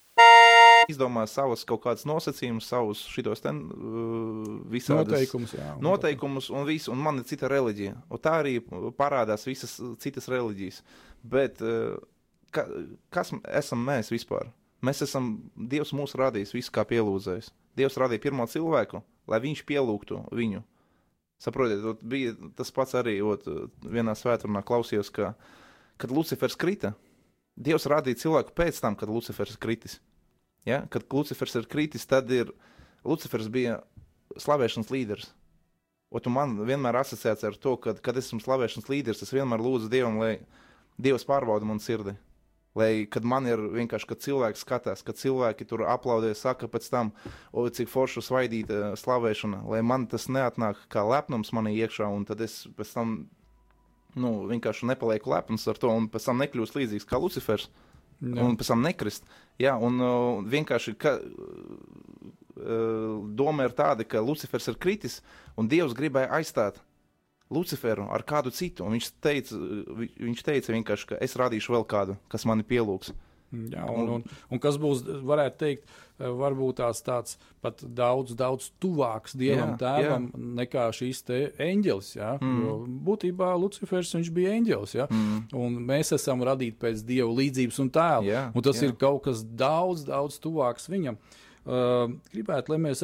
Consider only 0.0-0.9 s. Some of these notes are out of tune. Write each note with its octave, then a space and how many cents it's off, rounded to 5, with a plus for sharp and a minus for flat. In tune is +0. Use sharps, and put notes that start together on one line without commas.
A#4 -5 F5 -5 A#5 +0